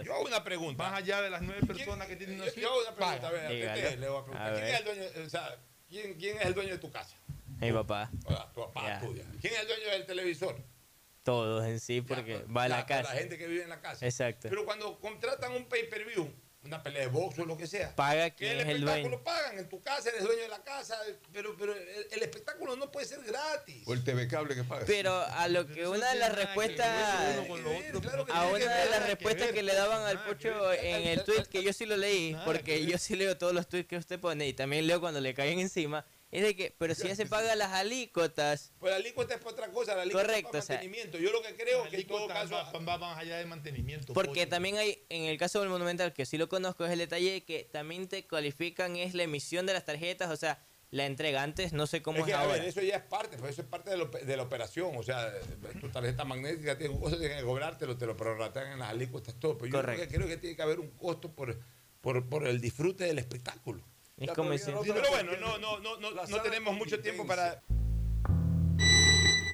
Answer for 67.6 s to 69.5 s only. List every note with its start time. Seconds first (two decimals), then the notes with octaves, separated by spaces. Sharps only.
67.70 A1
68.29 F2 B2 E3
68.82 B6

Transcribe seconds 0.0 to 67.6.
Yo hago una pregunta. Más allá de las nueve personas que tienen una Yo, hago una pregunta, a ver, ¿a qué Dígalo. te- le voy a preguntar? ¿Quién es el dueño, o sea, ¿quién, quién es el dueño de tu casa? Mi papá, Hola, tu papá, tuya. ¿Quién es el dueño del televisor? todos en sí, porque Ya, va a la para casa. La gente que vive en la casa. Exacto. Pero cuando contratan un pay-per-view, una pelea de box o lo que sea, Paga que quien el es el espectáculo dueño. pagan en tu casa, eres dueño de la casa, pero, pero el, el espectáculo no puede ser gratis. O el TV cable que paga. Pero a lo que una de las respuestas. Claro a una de las respuestas que le daban al Pocho en el tweet que yo sí lo leí, porque que yo sí leo todos los tweets que usted pone y también leo cuando le caen encima, es de que, pero si ya se pagan las alícuotas, Pues la alícuota es para otra cosa, la alícuota Correcto, es para o sea, mantenimiento. Yo lo que creo es que en todo caso... va, va más allá de mantenimiento. porque Pocho. también hay, en el caso del Monumental, que sí lo conozco, es el detalle que también te cualifican es la emisión de las tarjetas, o sea, la entrega antes, no sé cómo Es es, que, a ahora. ver, eso ya es parte, pues eso es parte de, lo- de la operación. O sea, tu tarjeta magnética tiene cosas que tienen que cobrártelo, te lo prorratean en las alícuotas, todo. Pero yo Correcto. creo que, creo que tiene que haber un costo por, por, por el disfrute del espectáculo. Es como otra Pero bueno, no, no, no, no, la no tenemos mucho tiempo para,